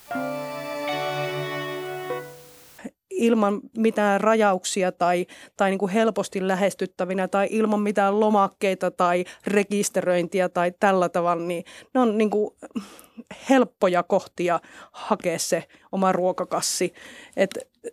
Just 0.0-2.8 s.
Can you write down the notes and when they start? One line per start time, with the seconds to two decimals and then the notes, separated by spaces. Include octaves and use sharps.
0.11 D3 C4 D5 E5 F5 A5
0.89 F#4 F#5
2.10 B4